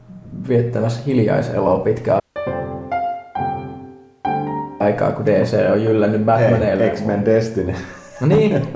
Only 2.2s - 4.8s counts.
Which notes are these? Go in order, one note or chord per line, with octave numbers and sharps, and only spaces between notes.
D5
G1 F2 C3 C5
F5
G1 F2 C3 G5
D2 D3 G3 C4 G5
A#5